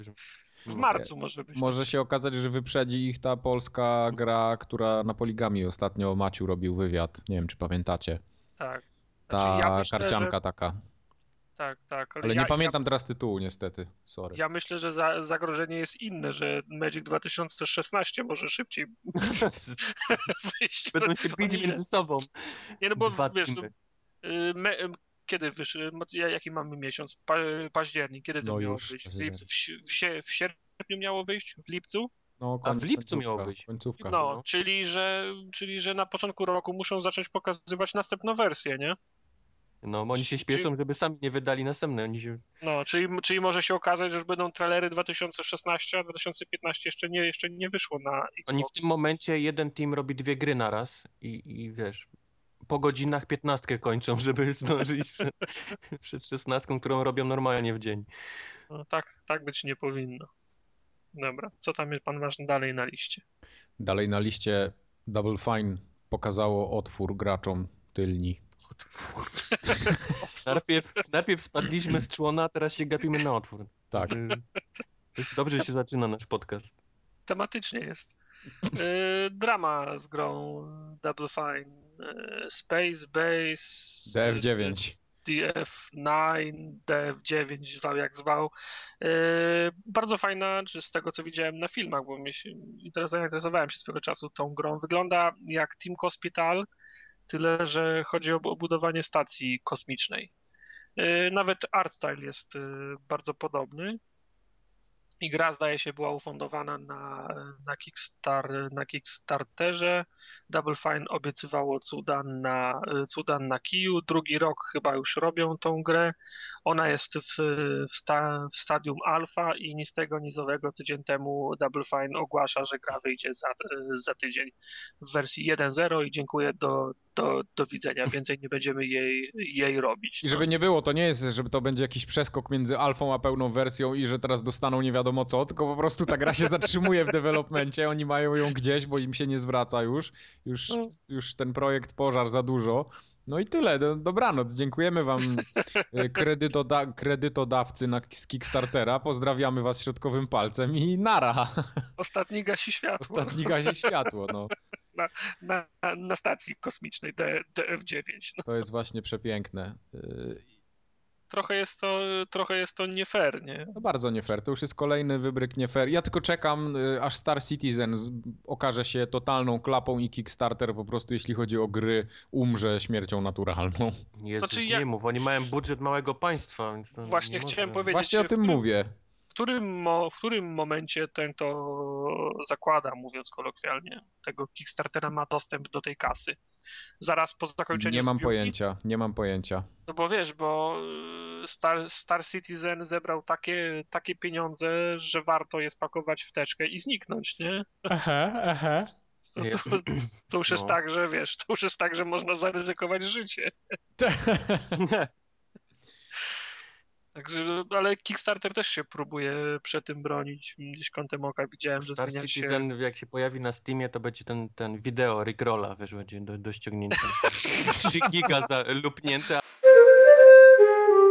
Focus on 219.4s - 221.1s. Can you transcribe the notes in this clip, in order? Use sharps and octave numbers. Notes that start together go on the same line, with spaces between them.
C5
A#4
C5
C5
D5
C5
G#4
G4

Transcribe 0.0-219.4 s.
tak w marcu może być. Może się okazać, że wyprzedzi ich ta polska gra, która na poligami ostatnio Maciu robił wywiad. Nie wiem, czy pamiętacie. Tak. Ta znaczy, ja myślę, karcianka że... taka. Tak, tak. Ale, ale ja, nie pamiętam ja, teraz tytułu, niestety. Sorry. Ja myślę, że za, zagrożenie jest inne, że Magic 2016 może szybciej wyjść. Będą się bić między sobą. Nie, no bo Dwa wiesz, y, me, kiedy wyszły, jaki mamy miesiąc? Pa, październik, kiedy to no miało już, wyjść? W, lipcu, w, w, w, sierpniu miało wyjść? W lipcu? No, A w lipcu miało wyjść. Końcówka. No, no, Czyli, że, czyli że na początku roku muszą zacząć pokazywać następną wersję, nie? No, oni się śpieszą, czyli, żeby sami nie wydali następne. Oni się... No, czyli, czyli może się okazać, że już będą trailery 2016, a 2015 jeszcze nie, jeszcze nie wyszło na Xbox. Oni w tym momencie jeden team robi dwie gry naraz i, i wiesz, po godzinach 15 kończą, żeby zdążyć przed, przed 16, którą robią normalnie w dzień. No, tak, tak być nie powinno. Dobra, co tam jest pan ważny dalej na liście? Dalej na liście Double Fine pokazało otwór graczom tylni. Otwór. najpierw, najpierw spadliśmy z człona, a teraz się gapimy na otwór. Tak. Dobrze się zaczyna nasz podcast. Tematycznie jest. Y, drama z grą Double Fine. Y, Space Base. DF9. DF9, DF9, zwał jak zwał. Y, bardzo fajna, czy z tego co widziałem na filmach, bo mi się, zainteresowałem się swego czasu tą grą. Wygląda jak Team Hospital, tyle że chodzi o budowanie stacji kosmicznej. Nawet art style jest bardzo podobny. I gra zdaje się była ufundowana na, na, Kickstar, na Kickstarterze. Double Fine obiecywało cuda na, cuda na kiju. Drugi rok chyba już robią tą grę. Ona jest w, w, sta, w stadium alfa i nic tego nizowego tydzień temu Double Fine ogłasza, że gra wyjdzie za, za tydzień w wersji 1.0 i dziękuję do, do, do widzenia. Więcej nie będziemy jej, jej robić. I żeby no. nie było, to nie jest, żeby to będzie jakiś przeskok między alfą a pełną wersją i że teraz dostaną nie wiadomo co, tylko po prostu ta gra się zatrzymuje w developmencie, oni mają ją gdzieś, bo im się nie zwraca już. Już, no. już ten projekt pożar za dużo No i tyle. Do, dobranoc. Dziękujemy wam e, kredytoda kredytodawcy na, z Kickstartera. Pozdrawiamy was środkowym palcem i nara. Ostatni gasi światło. Ostatni gazi światło, no. Na, na, na stacji kosmicznej D, DF-9. No. To jest właśnie przepiękne. Trochę jest to, trochę jest to nie fair, nie? No bardzo nie fair. To już jest kolejny wybryk nie fair. Ja tylko czekam, y, aż Star Citizen okaże się totalną klapą i Kickstarter po prostu, jeśli chodzi o gry, umrze śmiercią naturalną. Jezus, znaczy, ja... nie mów, oni mają budżet małego państwa. Właśnie chciałem może... powiedzieć. Właśnie o tym którym, mówię. W którym, w którym momencie ten, kto zakłada, mówiąc kolokwialnie, tego Kickstartera ma dostęp do tej kasy? Zaraz po zakończeniu Nie mam zbiórki. pojęcia, nie mam pojęcia. No bo wiesz, bo y, Star, Star Citizen zebrał takie, takie pieniądze, że warto je spakować w teczkę i zniknąć, nie? Aha, aha. No to, to, już jest no. tak, że wiesz, to już jest tak, że można zaryzykować życie. Także, ale Kickstarter też się próbuje przed tym bronić. Gdzieś kątem oka widziałem, że Star zmienia Citizen, się... jak się pojawi na Steamie, to będzie ten, ten wideo Rickrolla, wiesz, będzie do, do ściągnięcia. 3 giga za, lupnięte,